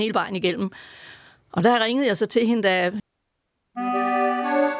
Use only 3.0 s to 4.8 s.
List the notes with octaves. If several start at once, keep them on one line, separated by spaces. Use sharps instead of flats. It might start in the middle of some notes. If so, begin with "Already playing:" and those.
G3 B3
G4 D5
D4 C#5